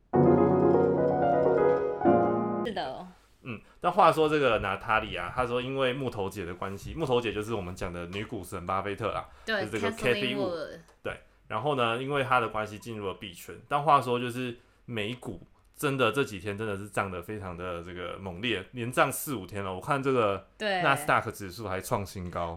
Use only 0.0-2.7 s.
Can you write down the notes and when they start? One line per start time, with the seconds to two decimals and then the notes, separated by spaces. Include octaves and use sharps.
0.13 F#2 D3 F3 B3 F#4
0.25 F4 G#4
0.37 F4 G#4
0.50 F#4
0.62 F4 G#4
0.74 F#4 A#4
0.97 B4 D#5
1.11 F#5
1.21 D5 F5
1.33 B4 D#5
1.45 F#4 A#4
1.57 G#4 B4
2.01 F#5
2.05 A#2 F3 G#3 D5 F5